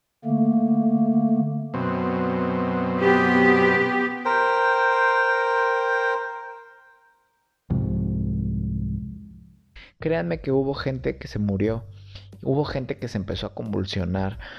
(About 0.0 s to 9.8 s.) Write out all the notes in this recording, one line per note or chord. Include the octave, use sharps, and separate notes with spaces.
D3 A3 A#3
F#2 B2 C4
B3 G4
A#4 C5 G5
C2 F2 G#2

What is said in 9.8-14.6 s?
créanme que hubo gente que se murió. Hubo gente que se empezó a convulsionar,